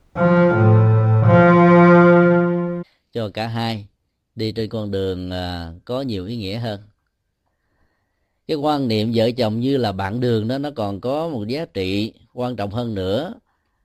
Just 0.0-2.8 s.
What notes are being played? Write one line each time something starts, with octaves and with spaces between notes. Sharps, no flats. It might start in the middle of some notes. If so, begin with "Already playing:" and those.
F3
A2
F3